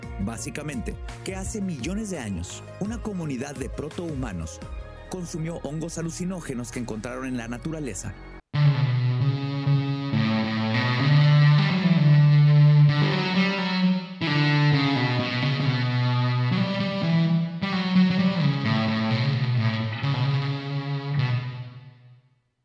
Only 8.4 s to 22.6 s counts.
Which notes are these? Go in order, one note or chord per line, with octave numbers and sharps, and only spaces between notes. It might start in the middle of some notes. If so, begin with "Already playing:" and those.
D3
C#3
B2
C#3
C#3
A2
A2
B2
C#3
D3
G3
F#3
E3
D3
D3
G3
F#3
G3
F#3
E3
D3
C#3
B2
B2
C#3
C#3
B2
F#3
G3
G3
E3
G3
F#3
F#3
F#3
G3
C#3
A2
A2
B2
C#3
B2
A2
C#3
B2
C#3
B2